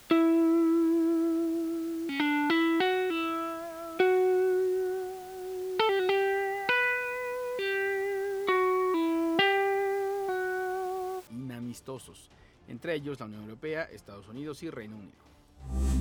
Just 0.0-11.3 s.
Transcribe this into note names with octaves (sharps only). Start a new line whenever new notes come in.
E4
C#4
D4
E4
F#4
E4
F#4
A4
G4
F#4
G4
B4
G4
F#4
E4
G4
F#4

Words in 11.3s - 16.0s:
inamistosos, entre ellos la Unión Europea, Estados Unidos y Reino Unido.